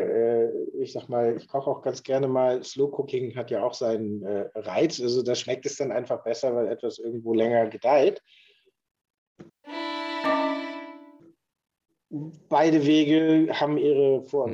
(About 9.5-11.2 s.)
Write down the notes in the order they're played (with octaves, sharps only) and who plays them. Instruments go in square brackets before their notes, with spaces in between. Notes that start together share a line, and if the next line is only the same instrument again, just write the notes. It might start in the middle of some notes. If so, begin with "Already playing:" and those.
[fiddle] D4 E4
[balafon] C#4 D#5 D6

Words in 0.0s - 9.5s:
Äh, ich sag mal, ich koche auch ganz gerne mal. Slow Cooking hat ja auch seinen äh, Reiz. Also da schmeckt es dann einfach besser, weil etwas irgendwo länger gedeiht